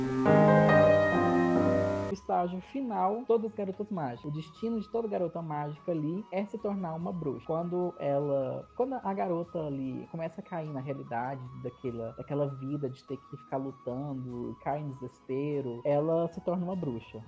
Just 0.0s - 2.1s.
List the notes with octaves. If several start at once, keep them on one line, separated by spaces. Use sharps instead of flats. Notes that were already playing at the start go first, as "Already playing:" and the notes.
Already playing: C3
D#3 G#3
C5
G2 D#5
F3 C4
G2